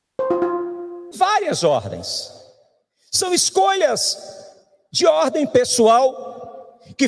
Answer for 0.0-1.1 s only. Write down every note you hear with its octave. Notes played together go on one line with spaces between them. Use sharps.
C5
F4
F4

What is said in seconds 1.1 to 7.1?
várias ordens. São escolhas de ordem pessoal, que